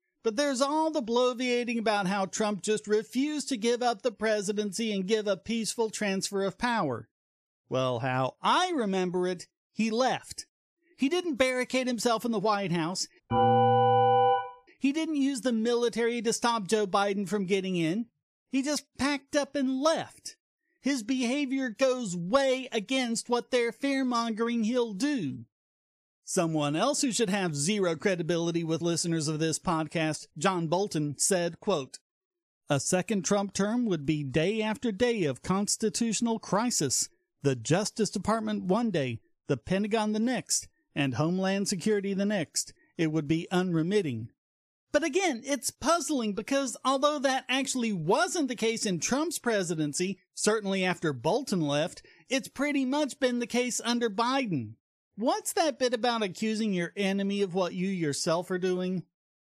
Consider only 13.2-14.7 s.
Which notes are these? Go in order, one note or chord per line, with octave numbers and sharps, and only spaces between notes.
A#2 B4 G5 B5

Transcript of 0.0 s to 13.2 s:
But there's all the bloviating about how Trump just refused to give up the presidency and give a peaceful transfer of power. Well, how I remember it, he left. He didn't barricade himself in the White House.